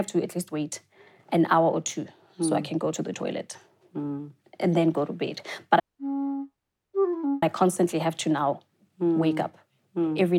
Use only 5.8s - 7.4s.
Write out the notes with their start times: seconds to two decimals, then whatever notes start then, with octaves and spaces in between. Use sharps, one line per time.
6.00 C#4
6.94 G4
7.04 F4
7.13 E4
7.23 C#4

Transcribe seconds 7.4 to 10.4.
I constantly have to now wake up every